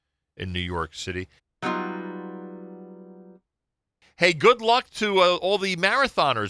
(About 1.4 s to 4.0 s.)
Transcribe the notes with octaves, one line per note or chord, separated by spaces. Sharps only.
F#3 G3 B3 D#4 F4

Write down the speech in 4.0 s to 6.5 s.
Hey, good luck to uh, all the marathoners.